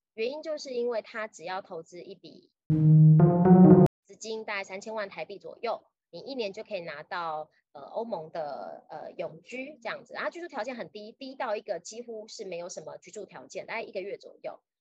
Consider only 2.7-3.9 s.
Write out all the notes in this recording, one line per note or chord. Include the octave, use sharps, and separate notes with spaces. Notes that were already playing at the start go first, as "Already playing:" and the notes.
Already playing: D#3
F3
F#3
D#3
F3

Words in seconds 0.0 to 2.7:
原因就是因为他只要投资一笔